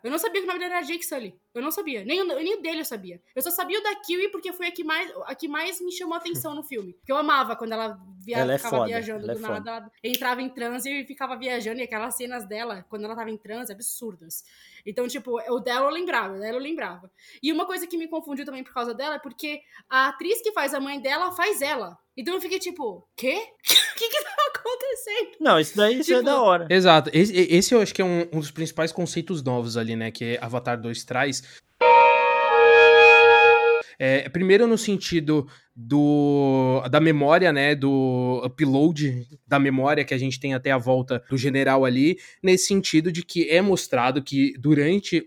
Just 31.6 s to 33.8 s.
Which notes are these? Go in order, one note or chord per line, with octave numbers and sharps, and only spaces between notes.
B4 C#5 D#5 A#5 D7
A#4 G#5